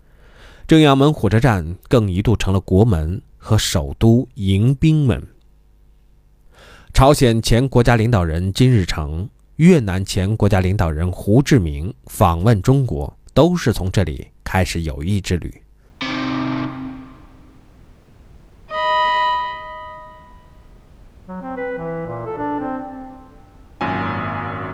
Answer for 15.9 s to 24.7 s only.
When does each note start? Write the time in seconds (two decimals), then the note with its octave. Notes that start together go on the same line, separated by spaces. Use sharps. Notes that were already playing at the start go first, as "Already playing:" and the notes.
16.02 C3 D#3
18.70 D#5 B5
21.28 F#3
21.42 C4
21.57 B4
21.78 E3
22.06 A#2
22.26 A4
22.37 D4
22.59 C4
23.81 G#1 F#2 A#2 G#5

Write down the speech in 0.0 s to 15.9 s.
正阳门火车站更一度成了国门和首都迎宾门。朝鲜前国家领导人金日成、越南前国家领导人胡志明访问中国，都是从这里开始友谊之旅。